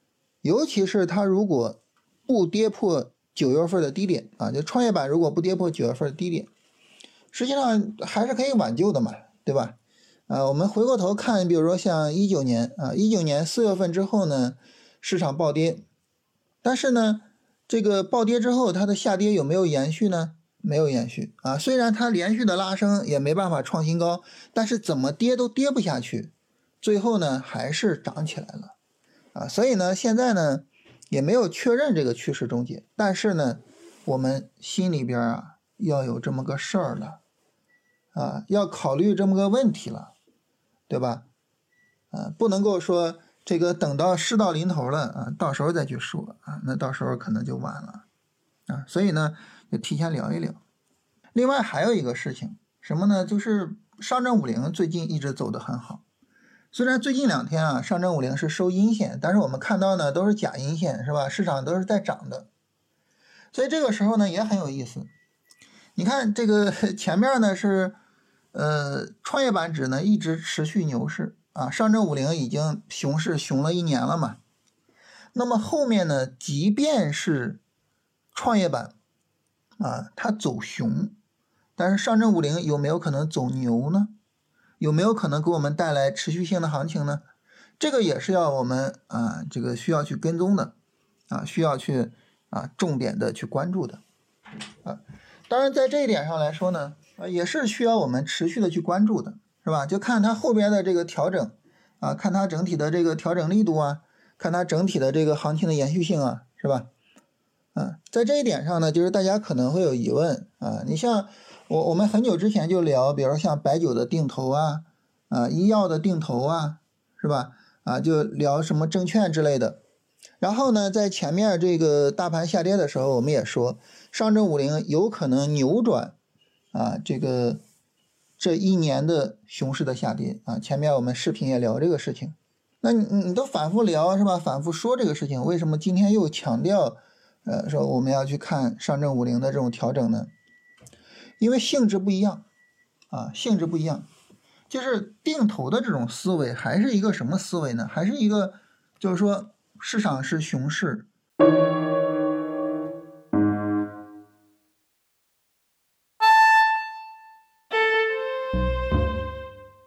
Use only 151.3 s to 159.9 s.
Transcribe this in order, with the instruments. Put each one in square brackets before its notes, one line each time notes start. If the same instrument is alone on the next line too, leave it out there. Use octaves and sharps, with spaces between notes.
[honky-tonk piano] D#3 E3 C#5
G#2
[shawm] A5
[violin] A4
C5
[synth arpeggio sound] B1
D2 G2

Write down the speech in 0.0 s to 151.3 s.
尤其是它如果不跌破九月份的低点啊，就创业板如果不跌破九月份的低点，实际上还是可以挽救的嘛，对吧？啊，我们回过头看，比如说像一九年啊，一九年四月份之后呢，市场暴跌，但是呢，这个暴跌之后它的下跌有没有延续呢？没有延续。啊，虽然它连续的拉升也没办法创新高，但是怎么跌都跌不下去，最后呢还是涨起来了。啊，所以呢现在呢也没有确认这个趋势终结，但是呢我们心里边啊要有这么个事儿了。啊，要考虑这么个问题了，对吧？啊，不能够说这个等到事到临头了啊，到时候再去说啊，那到时候可能就晚了啊，所以呢就提前聊一聊。另外还有一个事情什么呢？就是上证五零最近一直走得很好。虽然最近两天啊，上证五零是收阴线，但是我们看到呢都是假阴线，是吧？市场都是在涨的，所以这个时候呢也很有意思。你看这个前面呢是呃创业板指呢一直持续牛市啊，上证五零已经熊市熊了一年了嘛。那么后面呢，即便是创业板啊它走熊，但是上证五零有没有可能走牛呢？有没有可能给我们带来持续性的行情呢？这个也是要我们啊，这个需要去跟踪的，啊，需要去啊重点的去关注的，啊，当然在这一点上来说呢，啊，也是需要我们持续的去关注的，是吧？就看它后边的这个调整，啊，看它整体的这个调整力度啊，看它整体的这个行情的延续性啊，是吧？啊，在这一点上呢，就是大家可能会有疑问啊，你像。我我们很久之前就聊，比如像白酒的定投啊，啊，医药的定投啊，是吧？啊，就聊什么证券之类的。然后呢，在前面这个大盘下跌的时候，我们也说上证五零有可能扭转啊，这个这一年的熊市的下跌啊。前面我们视频也聊这个事情，那你你都反复聊是吧？反复说这个事情，为什么今天又强调呃说我们要去看上证五零的这种调整呢？因为性质不一样，啊，性质不一样，就是定投的这种思维还是一个什么思维呢？还是一个，就是说市场是熊市，